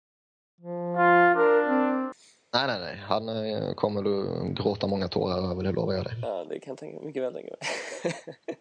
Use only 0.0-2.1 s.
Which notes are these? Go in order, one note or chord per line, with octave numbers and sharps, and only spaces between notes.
F3
F4
D4 A#4
C4